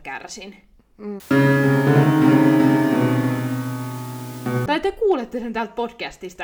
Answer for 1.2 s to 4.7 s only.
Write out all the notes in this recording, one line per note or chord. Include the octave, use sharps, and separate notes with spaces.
C#3
C3
D3
D#3
C3
C#3
C3
B2
B2